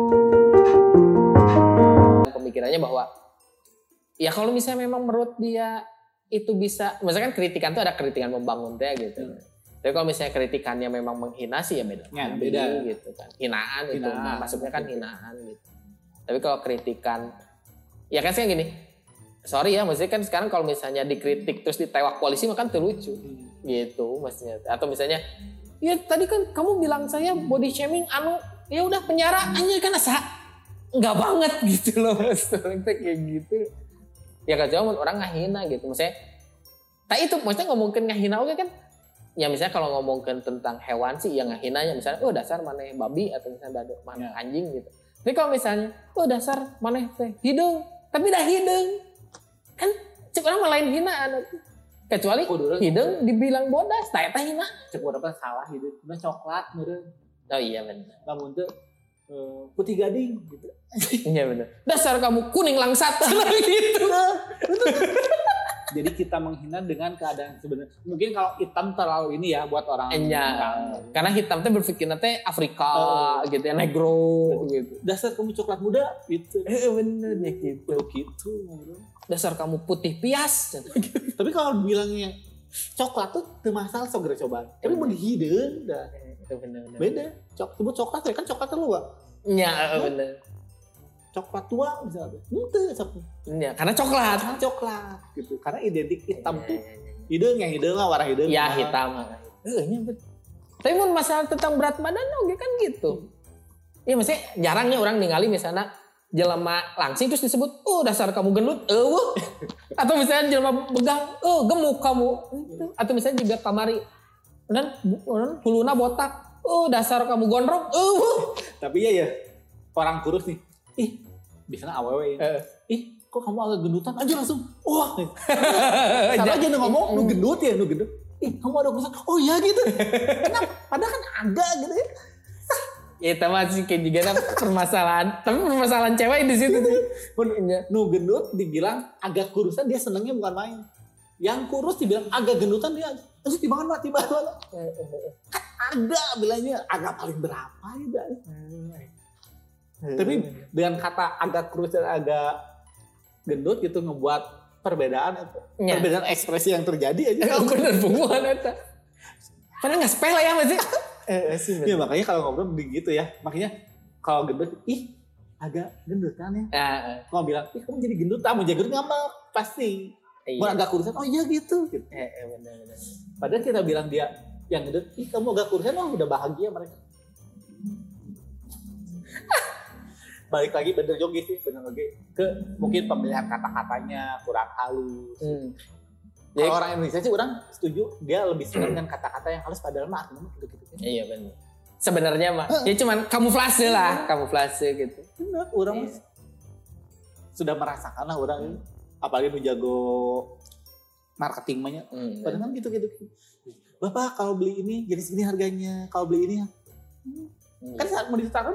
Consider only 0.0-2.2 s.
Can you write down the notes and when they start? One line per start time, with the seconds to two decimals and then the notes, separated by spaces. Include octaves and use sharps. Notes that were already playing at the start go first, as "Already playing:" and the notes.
Already playing: A#3 A#4
0.12 A#4
0.32 A#4
0.53 G4
0.74 G4
0.94 F3
1.15 A#3
1.35 G#2
1.55 D#4
1.77 A#3
1.97 G#2